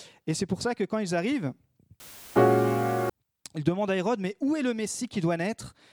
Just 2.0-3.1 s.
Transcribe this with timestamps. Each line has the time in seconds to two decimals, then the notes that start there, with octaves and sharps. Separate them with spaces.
2.36 A#2 G#3 C#4 F#4